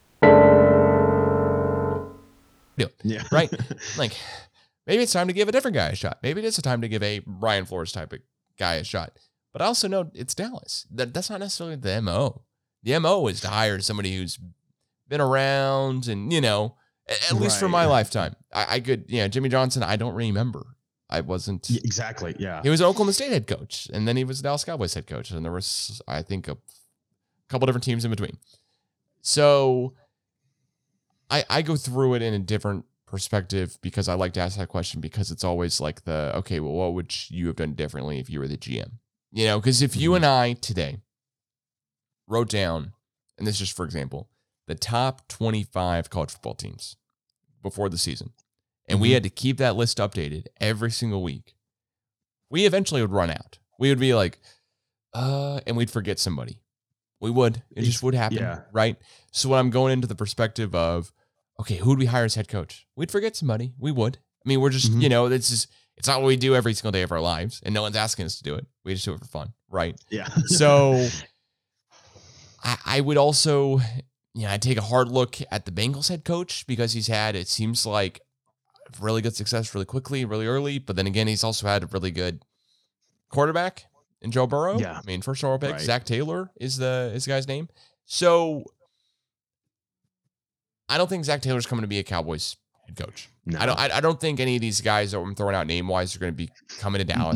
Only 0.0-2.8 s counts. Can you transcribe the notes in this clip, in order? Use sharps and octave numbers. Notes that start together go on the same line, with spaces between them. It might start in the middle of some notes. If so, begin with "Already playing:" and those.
F#1 G#3 A3 D4 A4 B6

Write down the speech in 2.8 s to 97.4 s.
doing? Yeah. Right? Like, maybe it's time to give a different guy a shot. Maybe it is a time to give a Brian Flores type of guy a shot. But I also know it's Dallas. That that's not necessarily the MO. The MO is to hire somebody who's been around and, you know, at, at least for Right. my lifetime. I, I could, you know, Jimmy Johnson, I don't remember. I wasn't exactly. Yeah. he was an Oklahoma State head coach, and then he was the Dallas Cowboys head coach, and there was, I think, a couple different teams in between. So, I I go through it in a different perspective because I like to ask that question because it's always like the okay, well, what would you have done differently if you were the GM? You know, because if you Mhm. and I today wrote down, and this is just for example, the top twenty-five college football teams before the season, and we Mhm. had to keep that list updated every single week, we eventually would run out. We would be like, uh, and we'd forget somebody. We would. It just would happen. Yeah. Right. So when I'm going into the perspective of, okay, who would we hire as head coach? We'd forget somebody. We would. I mean, we're just, Mhm. you know, this is it's not what we do every single day of our lives, and no one's asking us to do it. We just do it for fun, right? Yeah. So I, I would also, you know, I'd take a hard look at the Bengals head coach because he's had, it seems like, really good success really quickly, really early. But then again, he's also had a really good quarterback in Joe Burrow. Yeah. I mean, first overall pick, Right. Zac Taylor is the is the guy's name. So I don't think Zac Taylor's coming to be a Cowboys head coach. No. I don't. I, I don't think any of these guys that I'm throwing out name wise are going to be coming to Dallas.